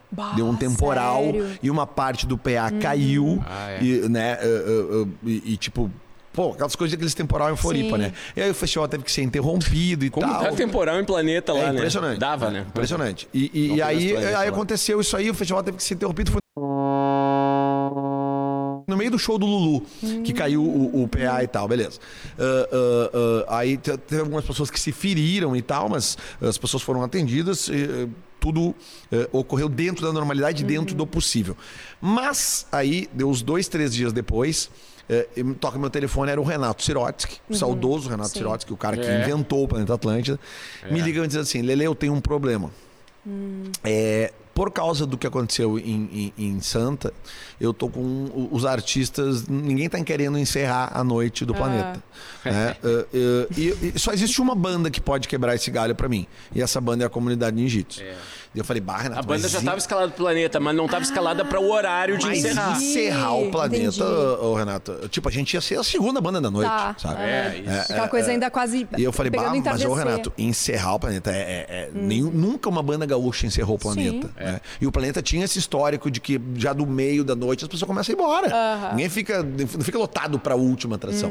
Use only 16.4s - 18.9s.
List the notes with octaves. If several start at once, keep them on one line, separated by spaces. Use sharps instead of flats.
C#3
C#3